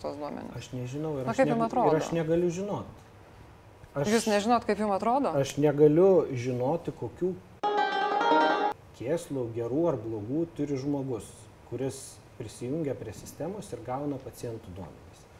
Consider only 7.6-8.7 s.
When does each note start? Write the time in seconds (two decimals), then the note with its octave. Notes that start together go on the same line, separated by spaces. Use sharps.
7.63 G#4
7.77 G4
7.92 G4
8.01 G#4
8.11 G#4
8.21 A#4
8.31 D#4
8.41 G4
8.50 G#4